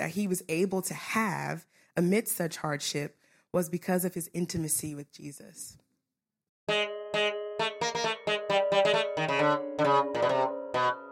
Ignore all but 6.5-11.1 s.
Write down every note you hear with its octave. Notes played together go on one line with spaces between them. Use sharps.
G#3
G#3
A3
A#3
A#3
A3
G#3
G3
G3
G#3
A3
D#3
C#3
D3
D3
C#3
A#2
B2
C3
B2